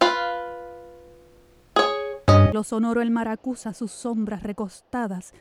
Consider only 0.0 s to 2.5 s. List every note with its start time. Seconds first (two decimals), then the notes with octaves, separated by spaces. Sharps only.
0.01 F4 B4 F5
1.76 G#4 C#5
2.28 G2 C#4 D#5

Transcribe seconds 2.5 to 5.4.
lo sonoro el mar acusa sus sombras recostadas,